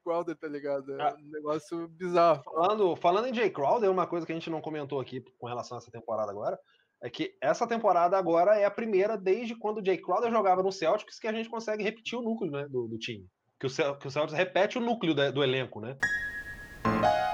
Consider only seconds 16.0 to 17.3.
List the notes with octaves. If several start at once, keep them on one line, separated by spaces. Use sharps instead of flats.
G#6 A#6
A#1 A2 C6
D#5 F5 F#5 G#5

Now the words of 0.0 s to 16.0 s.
Crowder, tá ligado? É ah. um negócio bizarro. Falando, falando em Jay Crowder, uma coisa que a gente não comentou aqui com relação a essa temporada agora, é que essa temporada agora é a primeira desde quando o Jay Crowder jogava no Celtics que a gente consegue repetir o núcleo né, do, do time que o, que o Celtics repete o núcleo da, do elenco, né?